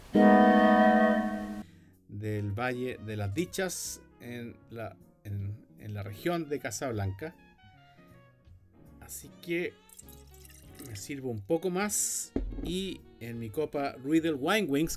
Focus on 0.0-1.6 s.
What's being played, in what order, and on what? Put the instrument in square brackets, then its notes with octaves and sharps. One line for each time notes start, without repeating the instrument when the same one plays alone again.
[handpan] G#3 D#4 A#4 [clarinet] A3 [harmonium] B3 [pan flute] D#5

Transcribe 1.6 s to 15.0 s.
del Valle de las Dichas en la en, la región de Casablanca. Así que me sirvo un poco más y en mi copa Riddle Wine Wings,